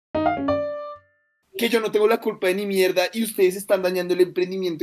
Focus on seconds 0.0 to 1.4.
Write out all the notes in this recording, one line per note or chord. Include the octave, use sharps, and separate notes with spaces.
D#4
F5
C#4
D5